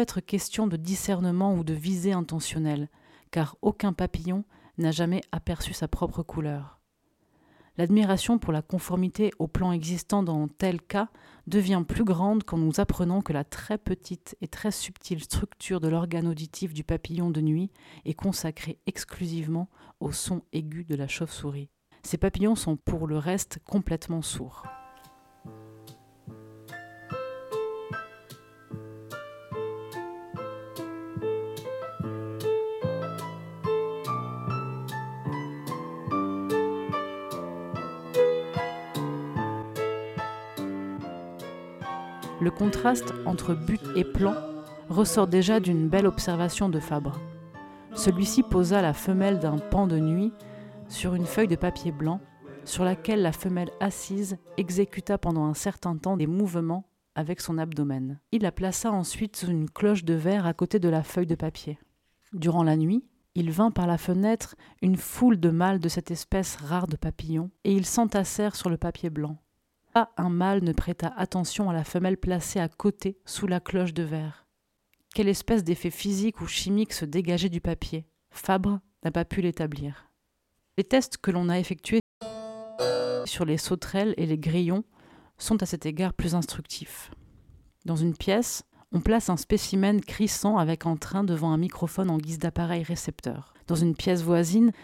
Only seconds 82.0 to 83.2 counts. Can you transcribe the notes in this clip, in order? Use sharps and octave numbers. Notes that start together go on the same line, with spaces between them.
A3
B2 B3 D4 C#5 E5 G5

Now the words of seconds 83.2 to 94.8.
sur les sauterelles et les grillons sont à cet égard plus instructifs. Dans une pièce, On place un spécimen crissant avec en train devant un microphone en guise d'appareil récepteur. Dans une pièce voisine,